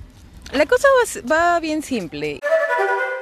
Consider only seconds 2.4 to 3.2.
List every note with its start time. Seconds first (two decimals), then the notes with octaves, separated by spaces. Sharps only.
2.42 D5
2.50 E5
2.59 D5
2.68 B4
2.78 G4
2.87 B4
2.97 C5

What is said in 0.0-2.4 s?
La cosa va, bien simple.